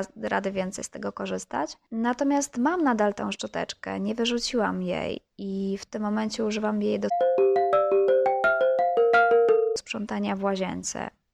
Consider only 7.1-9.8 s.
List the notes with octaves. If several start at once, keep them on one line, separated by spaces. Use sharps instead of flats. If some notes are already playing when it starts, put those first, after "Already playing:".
Already playing: F5
C5
G4
F5
D5 E6
G4
C5
G5
E5 F6
C5
F5
A#4
F5 F6
A#4
A4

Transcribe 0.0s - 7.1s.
rady więcej z tego korzystać. Natomiast mam nadal tę szczoteczkę, nie wyrzuciłam jej i w tym momencie używam jej do